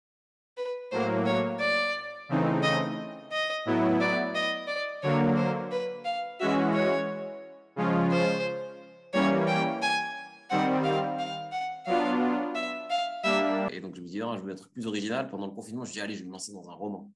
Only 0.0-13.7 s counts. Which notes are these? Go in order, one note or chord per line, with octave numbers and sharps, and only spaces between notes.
B4
A2 F#3 A#3 C5
C#5
D5
C#3 E3 A3 C4 D#4
D#5
D#5
A2 F#3 B3 E4
D5
D#5
D5
D3 F#3 A#3 C#5
C5
B4
F5
E3 G#3 C#4 F#4 E5
C#5
C#3 F3 G#3 C#4 F4
C5
E3 G3 A#3 C#4 C#5
G5
G#5
D#3 G3 C4 F#5
F5
F5
F#5
F#3 B3 D4 F4 F5
E5
F5
G3 A#3 D4 E5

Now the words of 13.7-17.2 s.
Et donc, je me dis, non, je vais être plus original. Pendant le confinement, je dis, allez, je vais me lancer dans un roman.